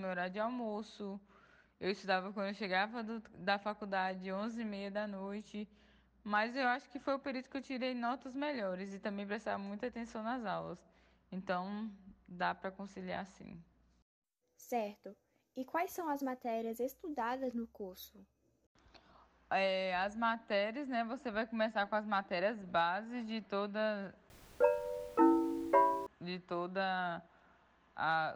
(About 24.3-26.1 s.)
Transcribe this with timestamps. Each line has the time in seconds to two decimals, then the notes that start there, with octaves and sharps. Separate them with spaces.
24.60 B4 D5 A#5
25.17 C#4 E4 A#4
25.73 G4 C#5 E5 B5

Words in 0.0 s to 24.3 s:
meu horário de almoço, eu estudava quando eu chegava do, da faculdade, 11h30 da noite, mas eu acho que foi o período que eu tirei notas melhores e também prestava muita atenção nas aulas. Então, dá para conciliar sim. Certo. E quais são as matérias estudadas no curso? É, as matérias, né? Você vai começar com as matérias bases de toda,